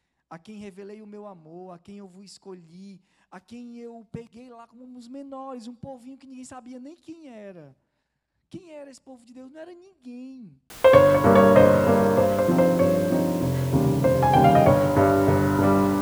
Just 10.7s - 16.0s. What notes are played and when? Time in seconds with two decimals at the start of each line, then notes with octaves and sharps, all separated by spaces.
10.84 C5
10.93 G1 C#5
11.14 C#5
11.24 G2 G3 A#3
11.35 C#5
11.56 G1 C5 D#5
11.86 G2 G3 A#3
12.17 G2 C5
12.39 C5
12.48 F3 C4 D#4
12.58 C5
12.79 G2 C#5
13.11 F3 C4 D#4
13.41 F1
13.73 D#2 C#3 G3
14.04 F1 C5
14.23 G#5
14.33 D#2 C#3 G3 G5
14.44 F5
14.55 D#5
14.66 G1 C#5
14.96 G2 G3
15.27 G1
15.58 G2 G3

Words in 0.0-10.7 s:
a quem revelei o meu amor, a quem eu vos escolhi, a quem eu peguei lá como os menores, um povinho que ninguém sabia nem quem era. Quem era esse povo de Deus? Não era ninguém.